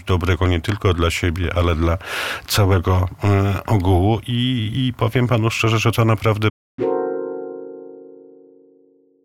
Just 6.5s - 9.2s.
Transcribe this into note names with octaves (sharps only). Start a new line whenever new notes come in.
C#4 E4 F#4 A4 A#4 C5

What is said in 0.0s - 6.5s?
dobrego nie tylko dla siebie, ale dla całego e, ogółu. I, I powiem panu szczerze, że to naprawdę